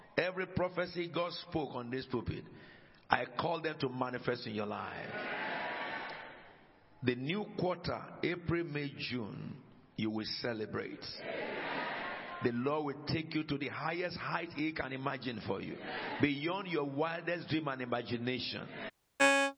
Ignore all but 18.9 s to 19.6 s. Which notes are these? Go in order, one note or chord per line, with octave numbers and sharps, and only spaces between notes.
C#4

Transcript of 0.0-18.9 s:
Every prophecy God spoke on this pulpit, I call them to manifest in your life. The new quarter, April, May, June, you will celebrate. The Lord will take you to the highest height He can imagine for you, beyond your wildest dream and imagination.